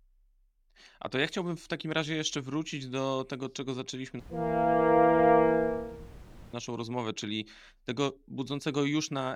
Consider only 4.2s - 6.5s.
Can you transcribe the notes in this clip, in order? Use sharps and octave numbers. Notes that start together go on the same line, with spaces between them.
E3 A#3